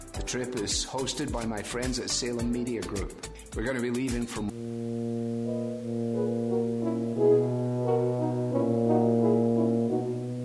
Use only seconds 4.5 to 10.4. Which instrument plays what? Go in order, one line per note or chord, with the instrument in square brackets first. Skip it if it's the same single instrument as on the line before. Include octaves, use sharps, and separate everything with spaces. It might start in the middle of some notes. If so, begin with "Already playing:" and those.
Already playing: [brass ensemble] A#2
B4 D#5
A#2
G#4 B4
F#4 A#4
C#4 E4
B2 E4 G#4
F#4 A#4
D#4 F#4
A#2 C#4 E4
D#4 F#4
E4 G#4
C#4 E4
B2 D#4 F#4